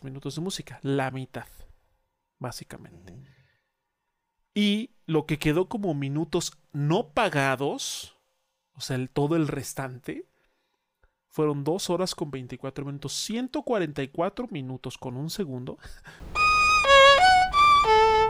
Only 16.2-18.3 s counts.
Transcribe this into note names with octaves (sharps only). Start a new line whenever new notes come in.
D#6
C#5
F#5
D6
A4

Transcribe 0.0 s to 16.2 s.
minutos de música, la mitad, básicamente. Y lo que quedó como minutos no pagados, o sea, el, todo el restante, fueron 2 horas con 24 minutos, 144 minutos con un segundo,